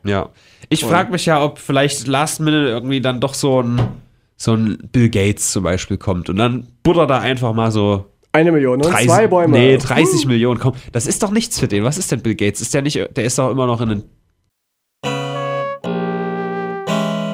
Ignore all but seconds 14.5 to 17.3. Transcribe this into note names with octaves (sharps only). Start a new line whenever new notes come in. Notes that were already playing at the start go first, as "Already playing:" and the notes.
C#3 B3
C#5
A#1 G4
E3 G#3 C#4